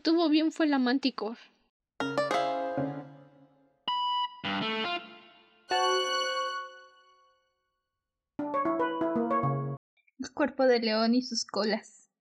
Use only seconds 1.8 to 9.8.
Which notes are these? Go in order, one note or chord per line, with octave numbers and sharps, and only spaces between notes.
C#3 A#4
D5
E4 G#4 C5 F5
D3 C#4
B5
G2
A3
F4
F#4 C5 A5 C#6 F#6
D4
C#5
E4
B4
E4
A#3
C#5
C#3